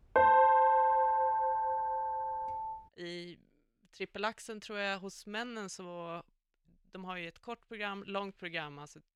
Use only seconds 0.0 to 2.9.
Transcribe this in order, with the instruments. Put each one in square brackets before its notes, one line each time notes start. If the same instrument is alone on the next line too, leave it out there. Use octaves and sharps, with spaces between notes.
[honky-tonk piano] C5 [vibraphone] A5